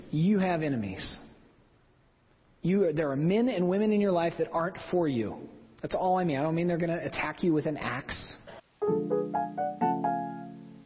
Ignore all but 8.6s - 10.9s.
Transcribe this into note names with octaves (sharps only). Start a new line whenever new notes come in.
G#4
D3 F3 G#3 A4
G#4 B4
F5 G#5
D5 F#5
C#3 F3 A3 F#5 A5
F5 G#5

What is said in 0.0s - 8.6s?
You have enemies. You, there are men and women in your life that aren't for you. That's all I mean. I don't mean they're going to attack you with an axe